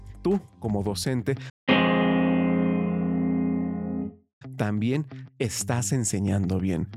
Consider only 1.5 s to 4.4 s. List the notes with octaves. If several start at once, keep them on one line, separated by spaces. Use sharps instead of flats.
F2 G#3 C4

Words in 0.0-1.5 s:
tú como docente